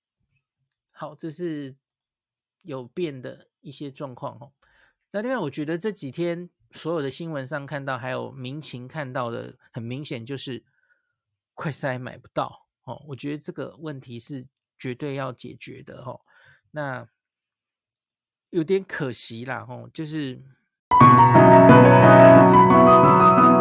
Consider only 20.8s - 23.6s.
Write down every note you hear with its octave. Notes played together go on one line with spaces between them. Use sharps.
B5
B2 C#6
A#5
F#3 C#4 E4 D#5
E5
B2 B4
C#5
F#3 C#4 E4 D#5
E5
F#3
B5
B3 E4 C#6
D#6
F#3 E6
D#6
B3 E4 D#6